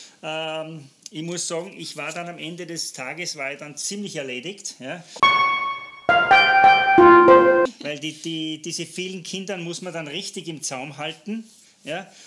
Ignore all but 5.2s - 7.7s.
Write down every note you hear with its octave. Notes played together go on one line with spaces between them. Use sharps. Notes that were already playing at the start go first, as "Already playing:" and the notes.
C#6
F5
G5
G5
F4
C5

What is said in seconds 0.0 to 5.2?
Ähm, ich muss sagen, ich war dann am Ende des Tages war ich dann ziemlich erledigt, ja,